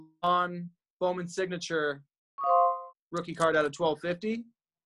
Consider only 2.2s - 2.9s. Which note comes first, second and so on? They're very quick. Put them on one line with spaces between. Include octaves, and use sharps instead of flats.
C#6 D#6 F5 C5 C6